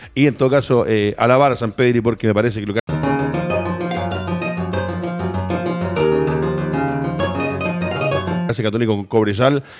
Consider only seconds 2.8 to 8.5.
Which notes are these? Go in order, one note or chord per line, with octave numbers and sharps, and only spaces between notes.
D#2
C#3
D#2
F3
F#2 D#5
F3
F3
F5
F#2
F#2 F5
F3
F3 D#5
F#2
F#2 C5
F3
F3
F#2
F#2
F3
F3
F#2
D#2 A#4
C#3
D#2
F3
D#2
C#3
D#2
F3
F#2 C#5
C#3
D#5
F#2
D#5
F3
F#2 D#5
F5
C#3
D#5
F#2 C#5
F3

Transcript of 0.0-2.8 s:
Y en todo caso, eh, alabar a San Pedro porque me parece que lo que